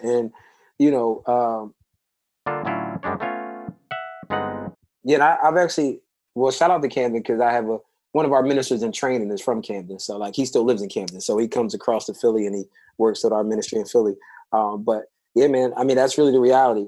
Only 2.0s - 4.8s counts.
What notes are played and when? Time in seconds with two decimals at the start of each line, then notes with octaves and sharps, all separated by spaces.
2.46 D3 G3 A#3 D4 F4 A4
2.65 A2 D3 F#3 C#4 E4 F4
3.03 F#2 G3 G#3 D4 C#5
3.20 A3 B3 C#4 F4 C#5
3.91 E5 F#5
4.30 G1 G#3 B3 C4 D#4 F#5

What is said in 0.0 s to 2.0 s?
And you know um